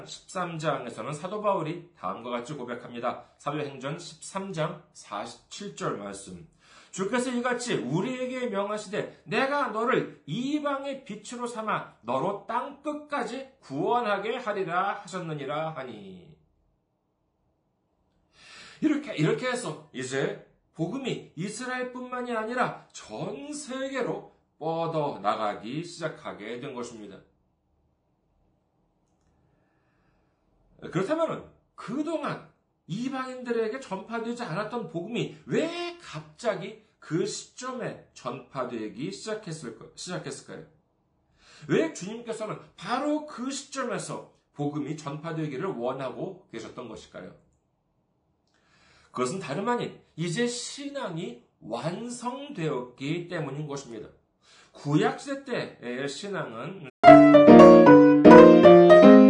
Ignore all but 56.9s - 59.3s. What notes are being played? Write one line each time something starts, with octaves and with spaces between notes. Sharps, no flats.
F5
D3 E5
D5
F3 A#3 D#4
C#5
D3 B4
F3 A#3 D#4
B4
C5
F3 D5
D#5
G#3 C4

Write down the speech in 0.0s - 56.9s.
13장에서는 사도 바울이 다음과 같이 고백합니다. 사도행전 13장 47절 말씀. 주께서 이같이 우리에게 명하시되 내가 너를 이방의 빛으로 삼아 너로 땅 끝까지 구원하게 하리라 하셨느니라 하니 이렇게 이렇게 해서 이제 복음이 이스라엘뿐만이 아니라 전 세계로 뻗어 나가기 시작하게 된 것입니다. 그렇다면 그동안 이방인들에게 전파되지 않았던 복음이 왜 갑자기 그 시점에 전파되기 시작했을, 시작했을까요? 왜 주님께서는 바로 그 시점에서 복음이 전파되기를 원하고 계셨던 것일까요? 그것은 다름 아닌 이제 신앙이 완성되었기 때문인 것입니다. 구약 시대 때의 신앙은